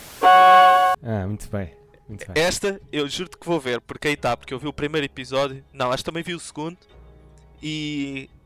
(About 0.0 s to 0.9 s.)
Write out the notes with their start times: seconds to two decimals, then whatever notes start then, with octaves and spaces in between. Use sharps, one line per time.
0.23 C#5 F#5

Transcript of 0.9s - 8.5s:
Ah, muito bem. Muito bem. Esta eu juro-te que vou ver, porque aí está, porque eu vi o primeiro episódio, não, acho que também vi o segundo e